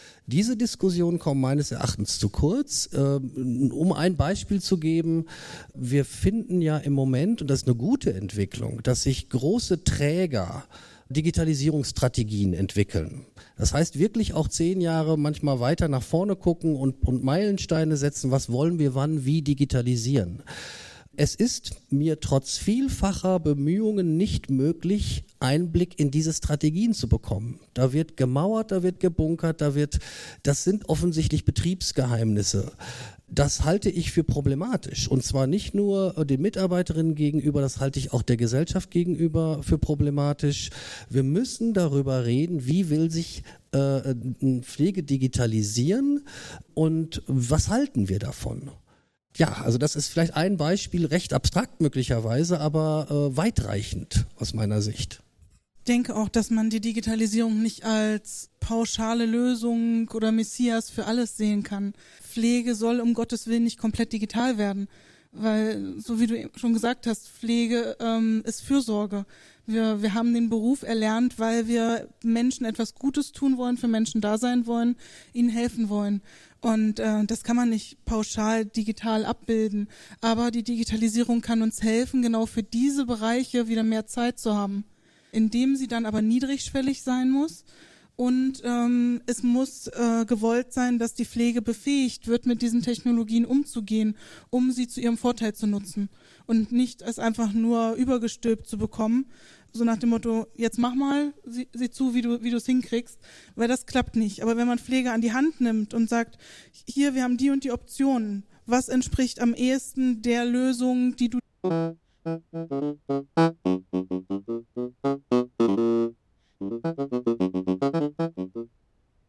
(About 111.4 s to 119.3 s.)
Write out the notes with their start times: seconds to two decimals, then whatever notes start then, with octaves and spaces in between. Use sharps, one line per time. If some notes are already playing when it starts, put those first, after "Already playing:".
111.64 F#3
111.70 E3
112.26 E3
112.54 E3
112.71 C#3
112.81 D3
113.09 C#3
113.37 E3
113.65 F#2
113.93 F#2
114.11 F#2
114.30 G2
114.48 A#2
114.77 B2
115.04 C#3
115.31 B2
115.59 A#2
115.68 G2
115.77 A#2
116.61 G2
116.70 A#2
116.84 E3
116.98 C#3
117.12 B2
117.27 A#2
117.40 F#2
117.54 F#2
117.67 F#2
117.81 C#3
117.93 E3
118.00 D3
118.19 E3
118.37 F#2
118.55 A#2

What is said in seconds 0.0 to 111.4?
Diese Diskussion kommt meines Erachtens zu kurz. Ähm, um ein Beispiel zu geben, wir finden ja im Moment, und das ist eine gute Entwicklung, dass sich große Träger Digitalisierungsstrategien entwickeln. Das heißt wirklich auch zehn Jahre manchmal weiter nach vorne gucken und, und Meilensteine setzen, was wollen wir wann wie digitalisieren. Es ist mir trotz vielfacher Bemühungen nicht möglich, Einblick in diese Strategien zu bekommen. Da wird gemauert, da wird gebunkert, da wird, das sind offensichtlich Betriebsgeheimnisse. Das halte ich für problematisch. Und zwar nicht nur den Mitarbeiterinnen gegenüber, das halte ich auch der Gesellschaft gegenüber für problematisch. Wir müssen darüber reden, wie will sich äh, Pflege digitalisieren und was halten wir davon? Ja, also das ist vielleicht ein Beispiel, recht abstrakt möglicherweise, aber äh, weitreichend aus meiner Sicht. Ich denke auch, dass man die Digitalisierung nicht als pauschale Lösung oder Messias für alles sehen kann. Pflege soll um Gottes Willen nicht komplett digital werden weil, so wie du schon gesagt hast, Pflege ähm, ist Fürsorge. Wir, wir haben den Beruf erlernt, weil wir Menschen etwas Gutes tun wollen, für Menschen da sein wollen, ihnen helfen wollen. Und äh, das kann man nicht pauschal digital abbilden. Aber die Digitalisierung kann uns helfen, genau für diese Bereiche wieder mehr Zeit zu haben. Indem sie dann aber niedrigschwellig sein muss und ähm, es muss äh, gewollt sein, dass die Pflege befähigt wird, mit diesen Technologien umzugehen, um sie zu ihrem Vorteil zu nutzen und nicht es einfach nur übergestülpt zu bekommen, so nach dem Motto, jetzt mach mal, sieh, sieh zu, wie du wie es hinkriegst, weil das klappt nicht. Aber wenn man Pflege an die Hand nimmt und sagt, hier, wir haben die und die Optionen, was entspricht am ehesten der Lösung, die du